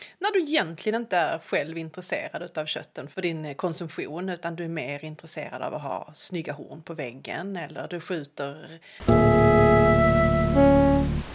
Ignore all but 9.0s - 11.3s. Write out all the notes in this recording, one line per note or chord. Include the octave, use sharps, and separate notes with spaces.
D1 A#2 G#4 E5
C#4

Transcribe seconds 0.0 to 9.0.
När du egentligen inte är själv intresserad av kötten för din eh, konsumtion utan du är mer intresserad av att ha snygga horn på väggen eller du skjuter